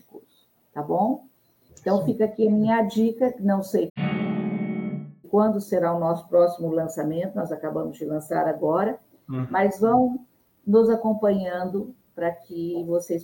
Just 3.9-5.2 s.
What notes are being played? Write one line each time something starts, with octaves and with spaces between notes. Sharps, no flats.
D3 F#3 G#3 A3 B3 D#4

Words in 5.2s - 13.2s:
quando será o nosso próximo lançamento, nós acabamos de lançar agora, uhum. mas vão nos acompanhando para que vocês